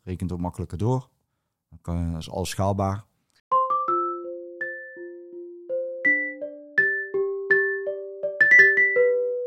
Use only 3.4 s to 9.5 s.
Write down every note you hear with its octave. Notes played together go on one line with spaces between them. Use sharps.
C5 C6
D6
F4 E6
C5
C5 A6
F4
F4
C5
D4 B6
D5
G4 A6
G4
G4 A6
D5
D5
A6
B6
G4 A6
B6
B4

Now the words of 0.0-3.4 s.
Rekent ook makkelijker door. Dan kan, dat is alles schaalbaar.